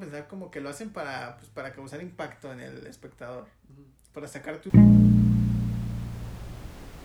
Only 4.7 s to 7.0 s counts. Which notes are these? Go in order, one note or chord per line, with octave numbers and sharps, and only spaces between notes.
A#1 G#3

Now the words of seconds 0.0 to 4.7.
pensar como que lo hacen para, pues, para causar impacto en el espectador. Para sacarte